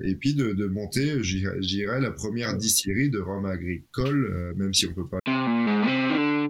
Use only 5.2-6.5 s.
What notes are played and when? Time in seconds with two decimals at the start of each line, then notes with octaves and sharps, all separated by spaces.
5.28 C3
5.47 A#2
5.67 G#2
5.83 A#2
5.87 C3
6.10 D#3
6.17 D3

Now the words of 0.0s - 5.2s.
et puis de, de monter j'irais la première distillerie de rhum agricole euh, même si on peut pas